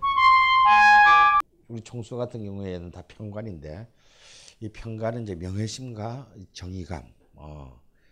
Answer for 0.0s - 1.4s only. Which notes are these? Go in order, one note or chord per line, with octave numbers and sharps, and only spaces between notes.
C#6
C6
G#5
D6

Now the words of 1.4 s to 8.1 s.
우리 총수 같은 경우에는 다 평관인데 이 평관은 이제 명예심과 이 정의감 어,